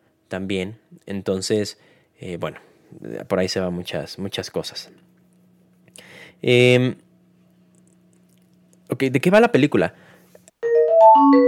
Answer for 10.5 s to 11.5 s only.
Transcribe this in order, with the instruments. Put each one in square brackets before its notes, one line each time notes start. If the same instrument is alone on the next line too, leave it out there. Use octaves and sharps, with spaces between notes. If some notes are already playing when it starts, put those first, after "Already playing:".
[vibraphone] A#4
D#5
E5
A5
C#4
B4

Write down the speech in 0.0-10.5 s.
también. Entonces, eh, bueno, por ahí se van muchas, muchas cosas. Em, ok, ¿de qué va la película?